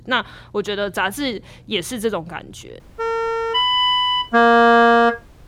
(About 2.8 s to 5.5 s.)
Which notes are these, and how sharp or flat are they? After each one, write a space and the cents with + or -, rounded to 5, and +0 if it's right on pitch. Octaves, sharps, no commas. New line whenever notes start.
A#4 -40
B5 +15
A#3 +5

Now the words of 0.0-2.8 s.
那我觉得杂志也是这种感觉。